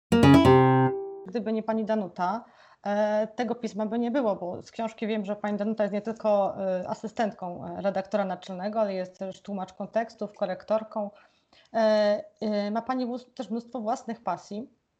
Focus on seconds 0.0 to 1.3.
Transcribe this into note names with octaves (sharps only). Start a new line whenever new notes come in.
A#3
C#3
E4
C3